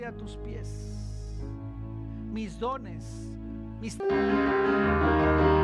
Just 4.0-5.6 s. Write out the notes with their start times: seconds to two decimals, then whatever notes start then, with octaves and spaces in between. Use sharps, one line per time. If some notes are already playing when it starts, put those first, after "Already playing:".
Already playing: G4
4.09 C#2
4.28 C#3 G#3
4.46 C#2 G4
4.64 C#3 G#3
4.83 D#2
5.01 D#3 G3 A#3
5.19 D#2 D#5
5.38 D#3 G3 A#3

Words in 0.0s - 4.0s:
a tus pies. Mis dones, mis